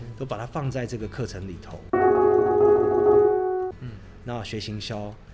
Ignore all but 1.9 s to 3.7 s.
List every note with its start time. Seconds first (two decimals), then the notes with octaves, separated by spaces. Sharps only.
1.93 F#4
2.00 G#4
2.08 F#4
2.15 G#4
2.23 F#4
2.30 G#4
2.38 F#4
2.46 G#4
2.52 F#4
2.60 G#4
2.68 F#4
2.76 G#4
2.83 F#4
2.91 G#4
2.98 F#4
3.06 G#4
3.13 F#4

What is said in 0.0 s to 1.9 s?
都把它放在这个课程里头。